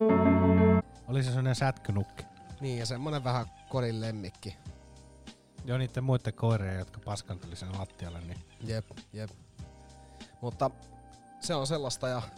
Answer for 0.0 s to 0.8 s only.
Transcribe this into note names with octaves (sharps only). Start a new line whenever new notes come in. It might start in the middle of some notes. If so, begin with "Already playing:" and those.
Already playing: A3
F#2
F#2
A3
A3